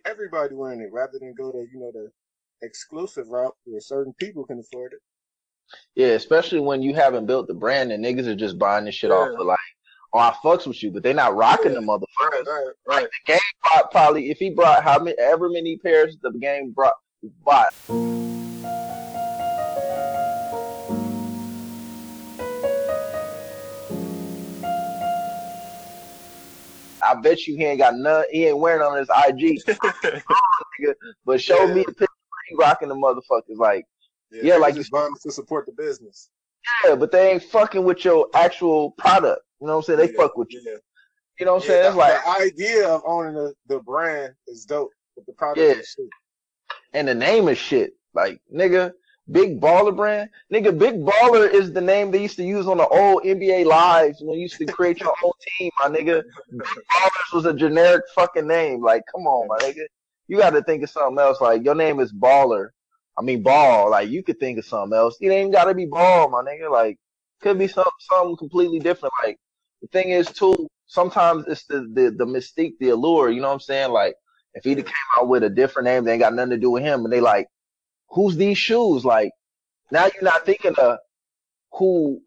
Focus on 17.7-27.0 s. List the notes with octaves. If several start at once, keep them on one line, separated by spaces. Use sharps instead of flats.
A#2 F3 A#3 A#4
F5
F#5
F5
F5
D#5
C#5
F#5
F5
F5
A#4
G#2 F#3 A#3
B4
C#5
D#5
D#5
F#2 F3 G#3
F5
F5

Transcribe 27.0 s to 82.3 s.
I bet you he ain't got none. He ain't wearing on his IG. But show Yeah. me the picture he rocking the motherfuckers. Like yeah, like just buying to support the business. yeah, but they ain't fucking with your actual product. You know what I'm saying? They fuck with you. You know what I'm Yeah, saying? The, like the idea of owning the, the brand is dope, but the product Yeah. is shit. and the name is shit. Like nigga, Big Baller brand. Nigga, Big Baller is the name they used to use on the old NBA lives when you used to create your own team, my nigga. Big Ballers was a generic fucking name. Like, come on, my nigga. You got to think of something else. Like, your name is Baller. I mean, Ball. Like, you could think of something else. You ain't got to be Ball, my nigga. Like, could be some something completely different. Like, the thing is, too, sometimes it's the the the mystique, the allure. You know what I'm saying? Like, if he came out with a different name, they ain't got nothing to do with him, and they like, who's these shoes? Like, now you're not thinking of who